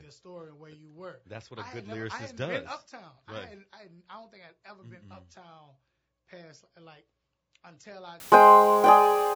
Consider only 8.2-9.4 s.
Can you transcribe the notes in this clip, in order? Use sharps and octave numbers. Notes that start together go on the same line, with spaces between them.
G#3 C5 G5 C6
G#4 D5 G5